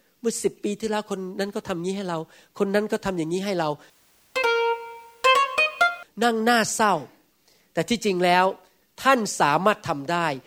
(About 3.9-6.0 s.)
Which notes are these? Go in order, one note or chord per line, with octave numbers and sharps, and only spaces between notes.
C5
A#4
C5
C#5
D#5
F5